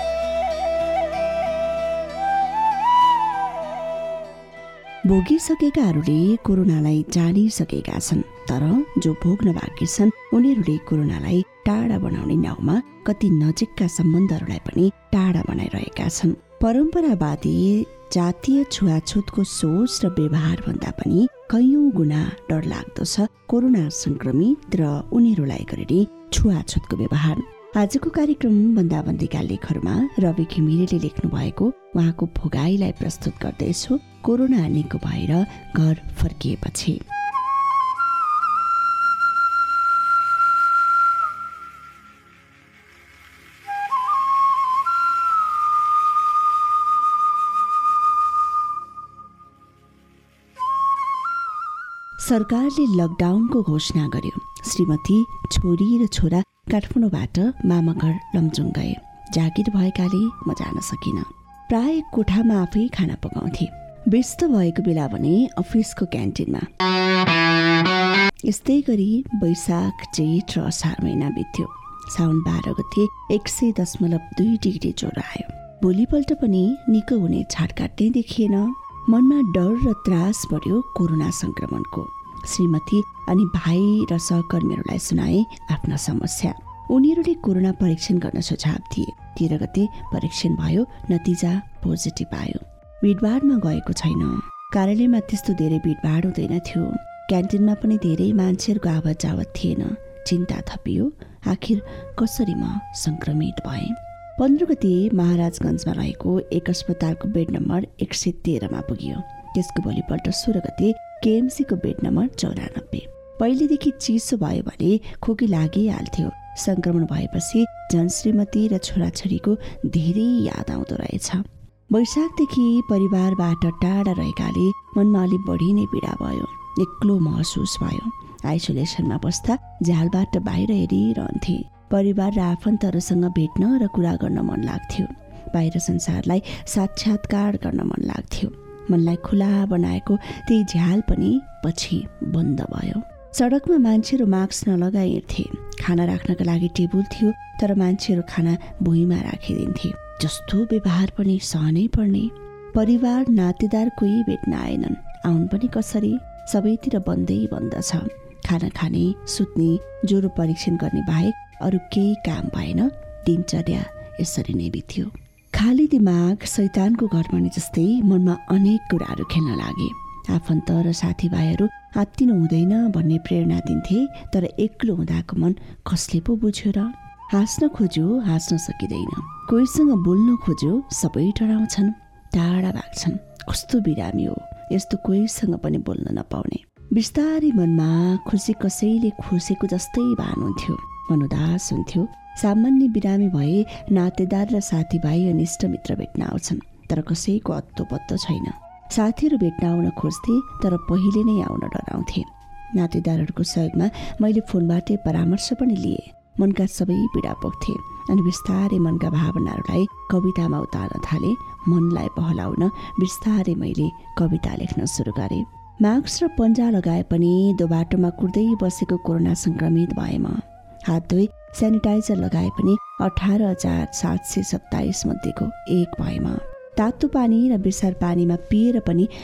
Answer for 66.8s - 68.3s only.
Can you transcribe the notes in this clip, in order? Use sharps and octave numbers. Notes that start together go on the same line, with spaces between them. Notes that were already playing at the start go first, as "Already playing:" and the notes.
Already playing: F#3
E3
F#3
G3